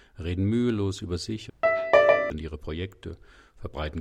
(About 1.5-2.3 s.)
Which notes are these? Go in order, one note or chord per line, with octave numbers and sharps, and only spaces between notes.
E5
D5
D5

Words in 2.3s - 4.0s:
und ihre Projekte, verbreiten